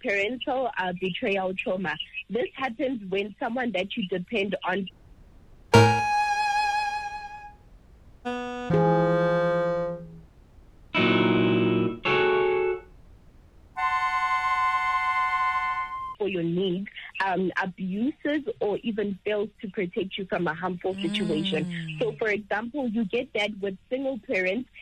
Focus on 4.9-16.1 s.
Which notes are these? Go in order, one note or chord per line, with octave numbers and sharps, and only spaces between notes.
A2 A#4 G#5
B3
E3 F3 G#4
A#2 F#3 D#4 E4
F#4 G#4 A4 C#5
F#5 A5 C6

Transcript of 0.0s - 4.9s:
parental uh, betrayal trauma. This happens when someone that you depend on